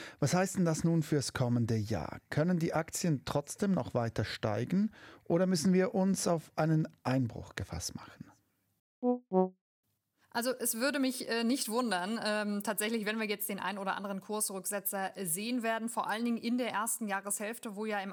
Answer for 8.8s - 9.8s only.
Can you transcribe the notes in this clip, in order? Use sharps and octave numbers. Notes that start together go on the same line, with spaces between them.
B3
F#3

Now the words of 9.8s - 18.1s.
Also es würde mich äh, nicht wundern, ähm, tatsächlich, wenn wir jetzt den ein oder anderen Kursrücksetzer äh, sehen werden, vor allen Dingen in der ersten Jahreshälfte, wo ja im